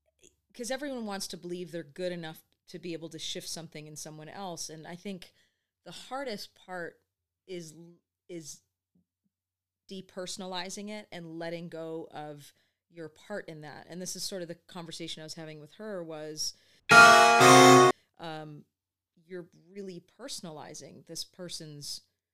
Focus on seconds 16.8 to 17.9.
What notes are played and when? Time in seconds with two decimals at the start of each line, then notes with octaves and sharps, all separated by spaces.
16.91 A#3 F#4 E5 G#5
17.40 C3 F#4 A4 C5 D#5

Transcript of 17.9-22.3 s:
um, you're really personalizing this person's